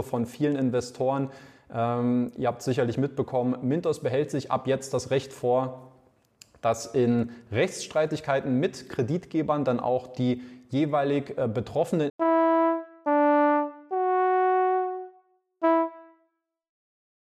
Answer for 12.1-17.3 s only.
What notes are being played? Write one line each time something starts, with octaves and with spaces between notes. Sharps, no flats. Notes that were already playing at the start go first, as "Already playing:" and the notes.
E4
D4
F#4
E4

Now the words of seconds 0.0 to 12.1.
von vielen Investoren. Ähm, ihr habt sicherlich mitbekommen, Mintos behält sich ab jetzt das Recht vor, dass in Rechtsstreitigkeiten mit Kreditgebern dann auch die jeweilig äh, betroffenen